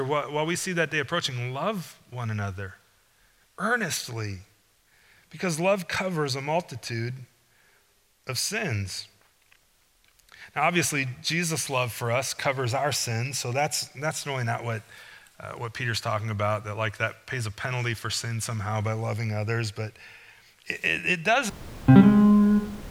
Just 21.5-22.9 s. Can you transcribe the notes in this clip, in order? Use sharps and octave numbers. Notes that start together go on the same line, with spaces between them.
C3
G3
G#3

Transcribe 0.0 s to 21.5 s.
while we see that day approaching, love one another earnestly, because love covers a multitude of sins. Now, obviously, Jesus' love for us covers our sins, so that's, that's really not what, uh, what Peter's talking about, that like that pays a penalty for sin somehow by loving others, but it, it does